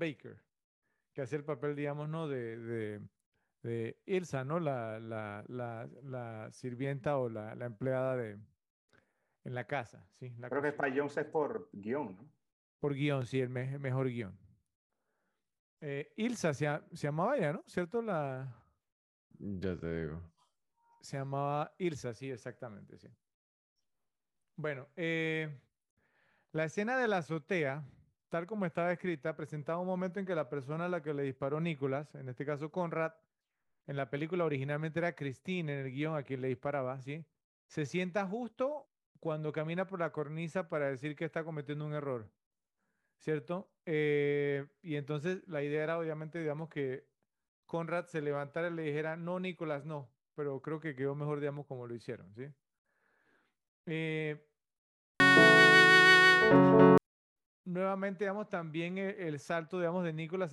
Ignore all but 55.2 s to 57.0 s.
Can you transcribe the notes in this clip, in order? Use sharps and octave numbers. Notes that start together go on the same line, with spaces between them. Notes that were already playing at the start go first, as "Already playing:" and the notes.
Already playing: C#3 F#3 F#4
E3 A3
A3
C#3 F#3
A3
C#3 F#3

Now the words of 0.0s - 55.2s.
Baker, que hacía el papel, digamos, ¿no? De, de, de Ilsa, ¿no? La, la, la, la sirvienta o la, la empleada de, en la casa, ¿sí? La Creo que. Spy Jones es por guion, ¿no? Por guion, sí, el me- mejor guion. Eh, Ilsa se, se llamaba ella, ¿no? ¿Cierto? La, Ya te digo. se llamaba Ilsa, sí, exactamente, sí. Bueno, eh, la escena de la azotea, tal como estaba escrita, presentaba un momento en que la persona a la que le disparó Nicholas, en este caso Conrad, en la película originalmente era Christine, en el guion a quien le disparaba, ¿sí? Se sienta justo cuando camina por la cornisa para decir que está cometiendo un error. ¿cierto? Eh, y entonces la idea era obviamente, digamos, que Conrad se levantara y le dijera, no, Nicolás, no, pero creo que quedó mejor, digamos, como lo hicieron, ¿sí? Eh,